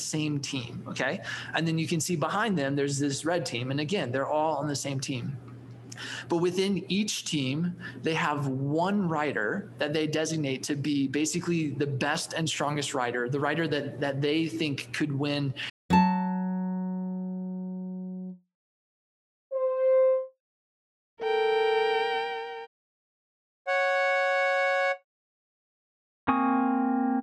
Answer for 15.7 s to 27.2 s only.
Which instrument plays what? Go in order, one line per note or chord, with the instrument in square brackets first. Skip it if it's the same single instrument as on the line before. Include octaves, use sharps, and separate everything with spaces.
[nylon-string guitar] F#3 A5
[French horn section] C5
[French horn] A4 [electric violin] A#4 G5
[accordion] C#5 F#5
[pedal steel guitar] A#3 C4 G#5 C#6 D#6